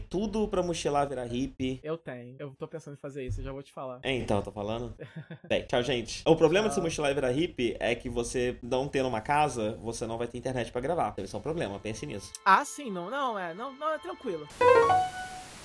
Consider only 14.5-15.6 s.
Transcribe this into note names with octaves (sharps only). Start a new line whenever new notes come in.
B4
C5
A#4
C#6
F#5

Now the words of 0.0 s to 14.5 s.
tudo pra mochilar virar hippie. Eu tenho. Eu tô pensando em fazer isso, eu já vou te falar. É, então, eu tô falando? Bem, tchau, gente. O problema de Tchau. se mochilar e virar hippie é que você não tendo uma casa, você não vai ter internet pra gravar. Isso é um problema, pense nisso. Ah, sim, não, não, é. Não, não, é tranquilo,